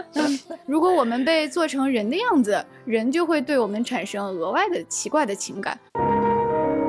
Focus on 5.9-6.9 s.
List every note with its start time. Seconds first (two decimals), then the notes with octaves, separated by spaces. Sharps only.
5.95 C#2 B2 A#4 A#5
6.08 A#4 A#5
6.22 A#4 A#5
6.50 D#4 D#5
6.63 C#4 C#5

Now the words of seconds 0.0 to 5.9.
嗯，如果我们被做成人的样子，人就会对我们产生额外的奇怪的情感。